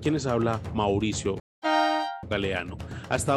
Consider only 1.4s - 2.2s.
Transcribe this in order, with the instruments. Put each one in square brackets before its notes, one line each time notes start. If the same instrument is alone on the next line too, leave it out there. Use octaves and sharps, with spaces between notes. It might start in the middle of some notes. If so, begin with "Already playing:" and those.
[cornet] D#4 [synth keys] F5 [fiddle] G5 A#5